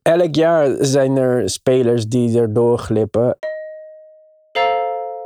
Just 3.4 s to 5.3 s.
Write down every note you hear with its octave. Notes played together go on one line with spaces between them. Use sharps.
D#5
A4 C5 F5 A#5 E6 A6